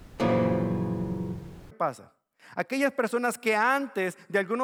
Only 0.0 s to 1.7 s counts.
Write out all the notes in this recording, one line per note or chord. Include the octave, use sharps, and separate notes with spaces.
F#2 A#2 C#3 E3 F3